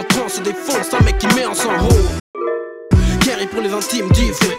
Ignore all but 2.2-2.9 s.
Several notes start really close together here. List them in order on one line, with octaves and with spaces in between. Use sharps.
G#4 F4 A#4 F#4 D#5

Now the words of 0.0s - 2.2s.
transe défonce, un mec qui met en sang. Oh,